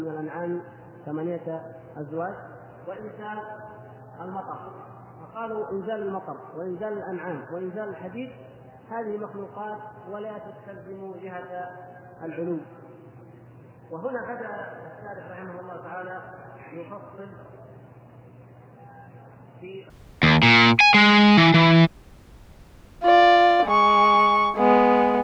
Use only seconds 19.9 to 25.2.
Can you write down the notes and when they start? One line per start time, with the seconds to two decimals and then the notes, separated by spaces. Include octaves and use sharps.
20.23 D#2
20.43 A#2
20.80 G#5
20.94 G#3
21.37 E3
21.54 E3
23.04 F4 D5
23.66 G#3 C#6
24.57 G#3 B3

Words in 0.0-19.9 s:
من الأنعام ثمانية أزواج وإنزال المطر. فقالوا إنزال المطر وإنزال الأنعام وإنزال الحديد هذه مخلوقات ولا تستلزم جهة العلو وهنا بدأ الشارح رحمه الله تعالى يفصل في